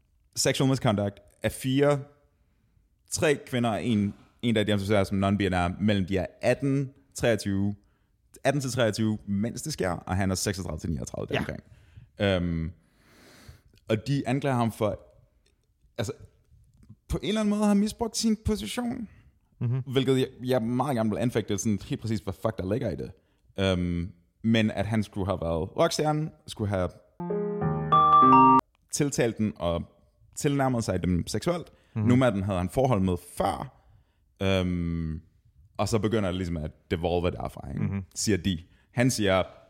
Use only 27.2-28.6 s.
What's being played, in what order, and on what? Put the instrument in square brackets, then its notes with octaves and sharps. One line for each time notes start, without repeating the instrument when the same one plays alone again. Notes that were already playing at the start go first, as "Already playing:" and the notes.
Already playing: [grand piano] F3
G#3
D#2
[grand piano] D#3 [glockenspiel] D6
[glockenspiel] D6
[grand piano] C3
[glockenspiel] A#5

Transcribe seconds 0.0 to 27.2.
sexual misconduct af fire, tre kvinder og en, en der identificerer som non-binær, mellem de er 18, 23, 18 til 23, mens det sker, og han er 36 til 39 Ja. deromkring. Um, og de anklager ham for, altså, på en eller anden måde har misbrugt sin position, mm-hmm. hvilket jeg, jeg meget gerne vil anfægte, sådan helt præcis, hvad fuck der ligger i det. Um, men at han skulle have været rockstjerne, skulle have